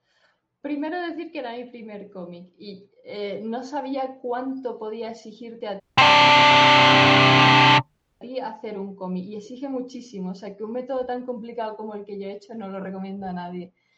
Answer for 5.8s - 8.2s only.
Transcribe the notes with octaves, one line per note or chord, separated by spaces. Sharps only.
C3 D4